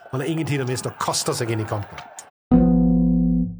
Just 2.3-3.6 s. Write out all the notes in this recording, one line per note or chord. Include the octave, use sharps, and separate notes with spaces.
G#1 F3 B3